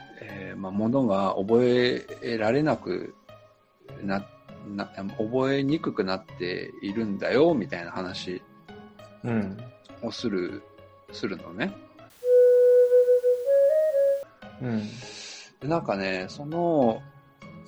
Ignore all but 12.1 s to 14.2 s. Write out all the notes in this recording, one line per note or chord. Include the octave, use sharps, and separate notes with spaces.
B4
C#5
D#5
C#5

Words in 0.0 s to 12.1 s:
えーまあ、ものが覚えられなくな、な、覚えにくくなっているんだよ、みたいな話うん。をする、するのね。